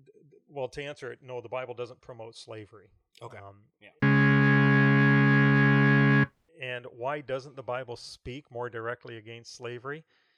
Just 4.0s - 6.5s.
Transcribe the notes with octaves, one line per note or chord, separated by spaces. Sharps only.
C#3 G#3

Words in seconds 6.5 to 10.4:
And why doesn't the Bible speak more directly against slavery?